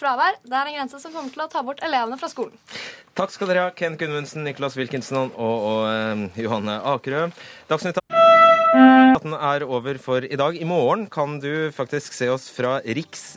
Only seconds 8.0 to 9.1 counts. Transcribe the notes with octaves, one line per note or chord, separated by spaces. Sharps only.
E5
C4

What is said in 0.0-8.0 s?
fravær. Det er en grense som kommer til å ta bort elevene fra skolen. Takk skal dere ha, Ken Gunvundsen, Nicholas Wilkinson og, og eh, Johanne Akerø. Dagsnytt